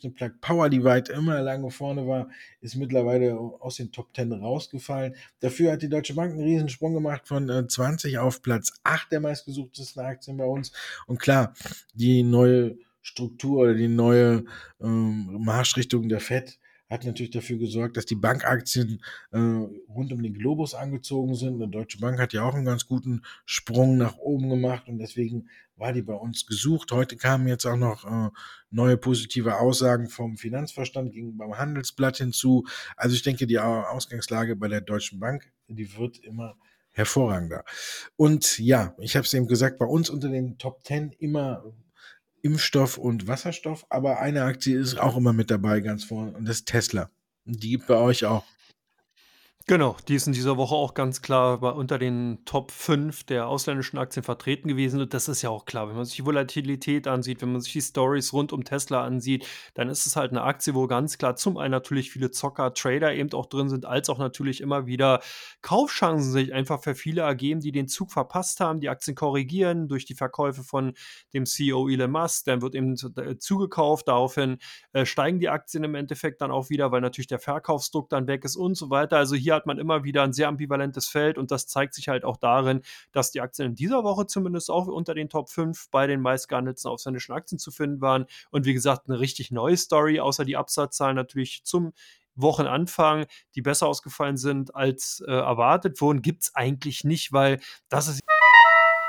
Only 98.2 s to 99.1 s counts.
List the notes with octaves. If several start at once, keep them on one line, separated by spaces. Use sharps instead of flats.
D#5
B5
A#5
E5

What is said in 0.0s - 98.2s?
eine Plug Power, die weit immer lange vorne war, ist mittlerweile aus den Top Ten rausgefallen. Dafür hat die Deutsche Bank einen Riesensprung gemacht von 20 äh, auf Platz 8 der meistgesuchtesten Aktien bei uns. Und klar, die neue Struktur oder die neue ähm, Marschrichtung der FED hat natürlich dafür gesorgt, dass die Bankaktien äh, rund um den Globus angezogen sind. Die Deutsche Bank hat ja auch einen ganz guten Sprung nach oben gemacht und deswegen war die bei uns gesucht. Heute kamen jetzt auch noch äh, neue positive Aussagen vom Finanzverstand gegen beim Handelsblatt hinzu. Also ich denke, die Ausgangslage bei der Deutschen Bank, die wird immer hervorragender. Und ja, ich habe es eben gesagt, bei uns unter den Top Ten immer Impfstoff und Wasserstoff, aber eine Aktie ist auch immer mit dabei ganz vorne und das ist Tesla. Die gibt bei euch auch. Genau, die ist in dieser Woche auch ganz klar unter den Top 5 der ausländischen Aktien vertreten gewesen. Und das ist ja auch klar, wenn man sich die Volatilität ansieht, wenn man sich die Stories rund um Tesla ansieht, dann ist es halt eine Aktie, wo ganz klar zum einen natürlich viele Zocker, Trader eben auch drin sind, als auch natürlich immer wieder Kaufchancen sich einfach für viele ergeben, die den Zug verpasst haben, die Aktien korrigieren durch die Verkäufe von dem CEO Elon Musk. Dann wird eben äh, zugekauft, daraufhin äh, steigen die Aktien im Endeffekt dann auch wieder, weil natürlich der Verkaufsdruck dann weg ist und so weiter. Also hier hat man immer wieder ein sehr ambivalentes Feld und das zeigt sich halt auch darin, dass die Aktien in dieser Woche zumindest auch unter den Top 5 bei den meistgehandelten ausländischen Aktien zu finden waren. Und wie gesagt, eine richtig neue Story, außer die Absatzzahlen natürlich zum Wochenanfang, die besser ausgefallen sind als äh, erwartet wurden, gibt's eigentlich nicht, weil das ist